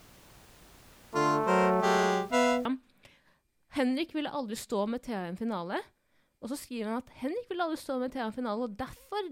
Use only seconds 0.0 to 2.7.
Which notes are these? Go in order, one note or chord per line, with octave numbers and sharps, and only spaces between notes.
D3 A3 F4 C6
F#3 A#4 C5
F#3 G#3 G4
B3 B4 E5 F5